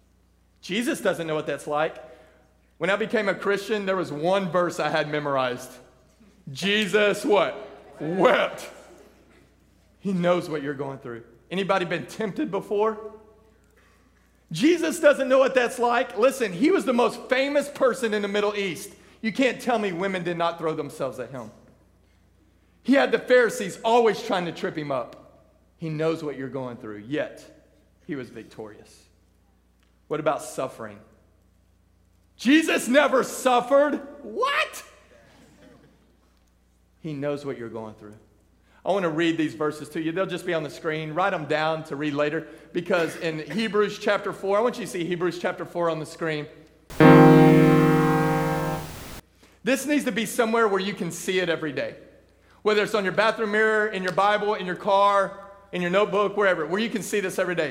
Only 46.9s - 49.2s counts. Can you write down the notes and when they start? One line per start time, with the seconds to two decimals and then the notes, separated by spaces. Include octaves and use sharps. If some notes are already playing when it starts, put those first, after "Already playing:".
47.00 D#3 F3 C4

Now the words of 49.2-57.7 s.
This needs to be somewhere where you can see it every day. Whether it's on your bathroom mirror, in your Bible, in your car, in your notebook, wherever, where you can see this every day.